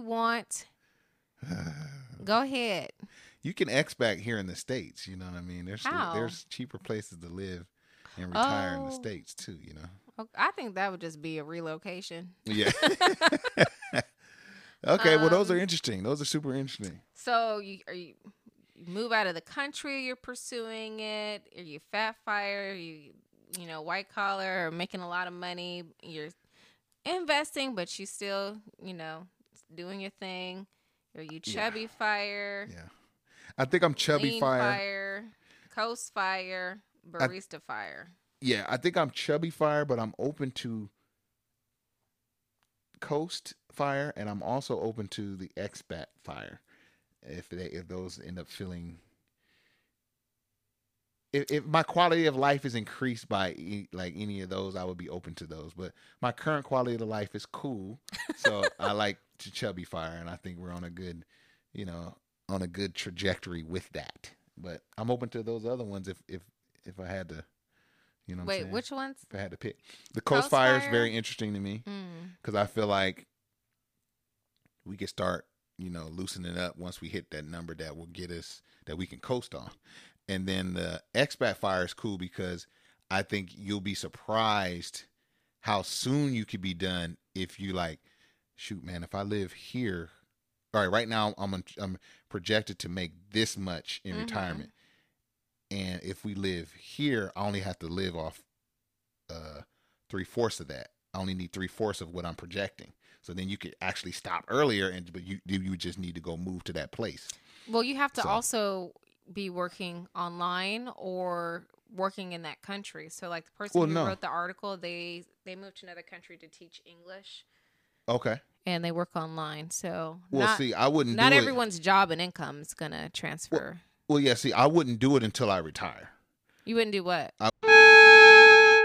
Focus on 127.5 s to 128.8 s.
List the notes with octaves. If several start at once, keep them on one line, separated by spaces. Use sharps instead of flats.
A4 G#5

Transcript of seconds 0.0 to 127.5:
want. go ahead. You can expat here in the states. You know what I mean? There's How? there's cheaper places to live and retire in the Oh. states too. You know? Oh, I think that would just be a relocation. Yeah. okay. well, those are Um, interesting. Those are super interesting. So you are you, you move out of the country, you're pursuing it. Are you fat fire? Are you you know white collar or making a lot of money? You're investing, but you still you know doing your thing. Are you chubby fire? Yeah. I think I'm chubby fire. fire, coast fire, barista fire. Yeah, I think I'm chubby fire, but I'm open to coast fire, and I'm also open to the expat fire. If they if those end up feeling, if, if my quality of life is increased by e- like any of those, I would be open to those. But my current quality of life is cool, so I like to chubby fire, and I think we're on a good, you know, on a good trajectory with that. But I'm open to those other ones if if if I had to. You know Wait, which ones? if I had to pick. The Coast, Coast Fire is very interesting to me Mm. because I feel like we could start, you know, loosening up once we hit that number that will get us that we can coast on. And then the Expat Fire is cool because I think you'll be surprised how soon you could be done if you like, shoot, man, if I live here, all right, right now I'm I'm projected to make this much in retirement, and if we live here, I only have to live off uh three fourths of that. I only need three fourths of what I'm projecting. So then you could actually stop earlier, and but you you just need to go move to that place. Well, you have to So- also be working online or working in that country. So, like the person Well, who no. wrote the article, they they moved to another country to teach English, Okay. and they work online. So, Well, not, see, I wouldn't. not everyone's job and income is gonna transfer. It. Well, yeah. See, I wouldn't do it until I retire. You wouldn't do what? I